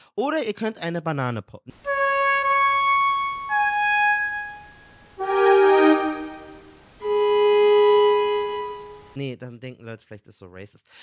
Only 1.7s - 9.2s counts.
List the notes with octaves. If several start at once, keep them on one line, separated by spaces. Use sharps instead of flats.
C#5
C#6
G#5
G4 A#4 G5 G#5
D#4 D#5 G5
G#4 B5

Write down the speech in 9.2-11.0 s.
Nee, dann denken Leute, vielleicht ist so racist.